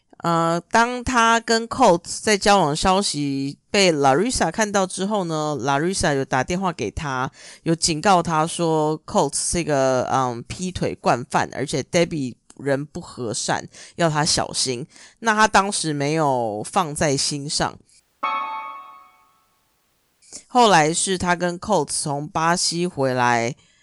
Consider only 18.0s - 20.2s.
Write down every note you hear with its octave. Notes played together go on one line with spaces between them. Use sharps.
A5 C#6 D#6 E6